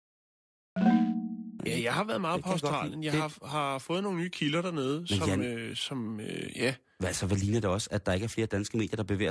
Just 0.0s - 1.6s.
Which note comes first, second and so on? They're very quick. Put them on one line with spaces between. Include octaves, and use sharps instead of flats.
F#3 A3 A#3 D#4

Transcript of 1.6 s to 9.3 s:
Ja, jeg har været meget Det på Australien. Jeg har, har fået nogle nye kilder dernede, som, Jan- øh, som øh, ja... Hvad, så hvad ligner det også, at der ikke er flere danske medier, der bevæger